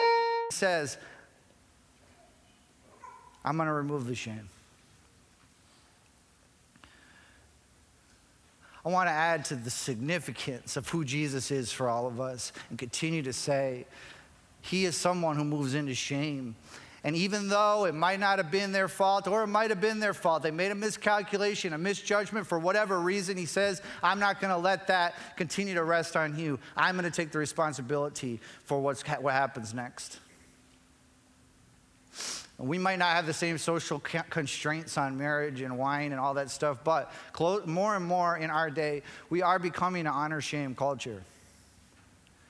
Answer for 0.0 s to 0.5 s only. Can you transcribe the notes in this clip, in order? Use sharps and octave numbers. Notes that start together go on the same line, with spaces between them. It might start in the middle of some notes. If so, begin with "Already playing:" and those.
Already playing: A#4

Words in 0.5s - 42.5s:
says, I'm going to remove the shame. I want to add to the significance of who Jesus is for all of us and continue to say, He is someone who moves into shame. And even though it might not have been their fault, or it might have been their fault, they made a miscalculation, a misjudgment for whatever reason, he says, I'm not going to let that continue to rest on you. I'm going to take the responsibility for what's, what happens next. We might not have the same social constraints on marriage and wine and all that stuff, but more and more in our day, we are becoming an honor shame culture.